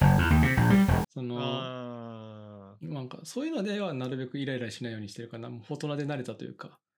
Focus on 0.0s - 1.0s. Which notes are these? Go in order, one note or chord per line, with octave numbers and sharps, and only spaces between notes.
F#1
E2
D#2
C3
A#1
G3
E1